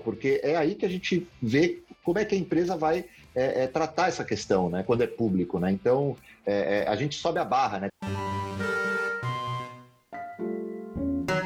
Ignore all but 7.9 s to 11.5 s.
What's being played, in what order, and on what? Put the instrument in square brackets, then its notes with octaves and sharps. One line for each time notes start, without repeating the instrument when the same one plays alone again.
[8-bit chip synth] G2 G3 [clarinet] A5
[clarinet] B5
[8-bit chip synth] G3 A4 [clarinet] A#4
[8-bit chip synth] B2 [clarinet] C6
[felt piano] F5 B6
G3 A3 F4
[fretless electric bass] E2 C4 C#4
[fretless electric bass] D#3 [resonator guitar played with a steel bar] F#3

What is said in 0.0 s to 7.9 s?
porque é aí que a gente vê como é que a empresa vai é, é, tratar essa questão, né? Quando é público, né? Então é, é, a gente sobe a barra, né?